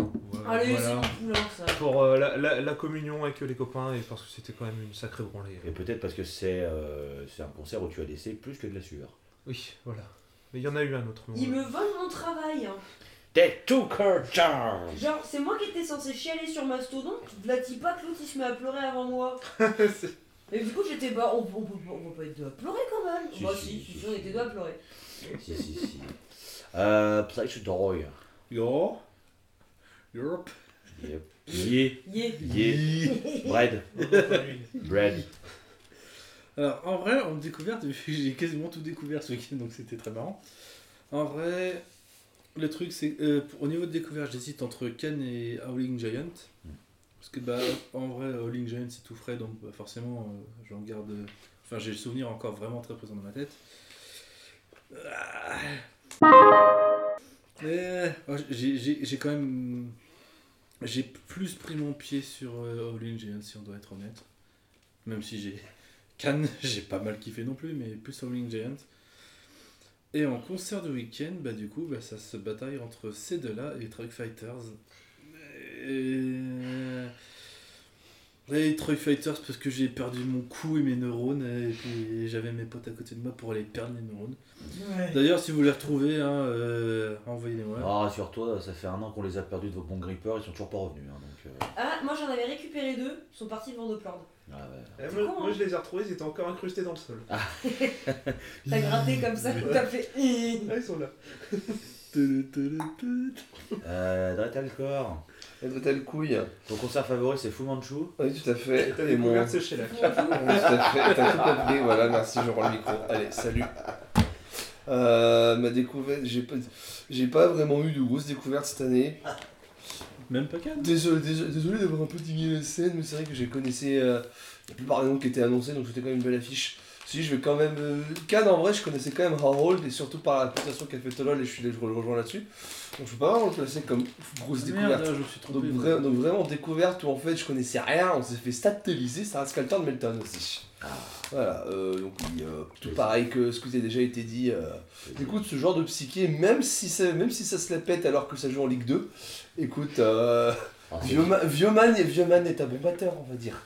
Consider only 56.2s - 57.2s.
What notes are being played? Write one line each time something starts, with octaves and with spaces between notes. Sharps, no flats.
D#4
C5
G#4
D#5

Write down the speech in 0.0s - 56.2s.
hein, voilà, Allez, c'est voilà. mon poulain ça. Pour euh, la, la- la communion avec les copains et parce que c'était quand même une sacrée branlée. Et peut-être parce que c'est euh, c'est un concert où tu as laissé plus que de la sueur. Oui, voilà. Mais il y en a eu un autre. mais Il on- me vole mon travail. Hein. They took her charge Genre, c'est moi qui étais censé chialer sur Mastodon. Vlati pas que l'autre il se met à pleurer avant moi. Et du coup, j'étais pas. On, on, peut pas- on va pas être deux à pleurer quand même. Si, bah, si, si, si, si, si. on était deux à pleurer. Si, si, si. Euh, Place Doy. Yo? Europe. Yep. Yeah. Yeah. Yeah. Bread. Bread. Alors, en vrai, en découverte, j'ai quasiment tout découvert ce week-end, donc c'était très marrant. En vrai, le truc, c'est euh, au niveau de découverte, j'hésite entre Ken et Howling Giant. Mm. Parce que, bah, en vrai, Howling Giant, c'est tout frais, donc bah, forcément, euh, j'en garde. euh, Enfin, j'ai le souvenir encore vraiment très présent dans ma tête. Ah.